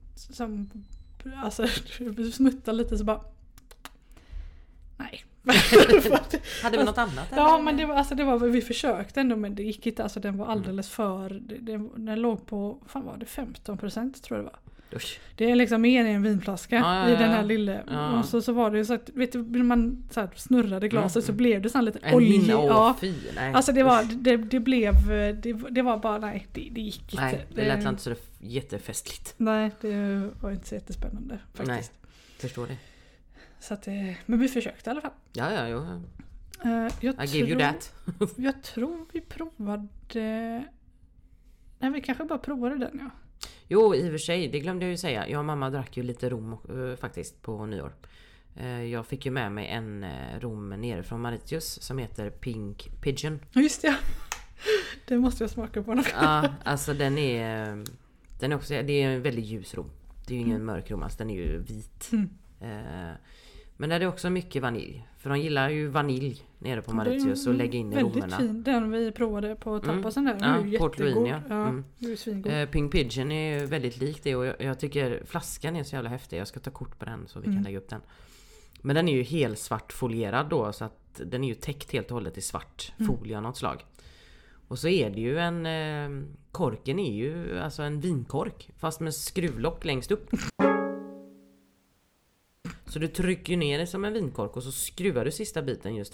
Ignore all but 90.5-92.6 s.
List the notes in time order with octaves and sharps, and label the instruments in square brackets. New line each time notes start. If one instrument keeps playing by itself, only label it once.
[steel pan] G3 C#4 G#4 A4 C#5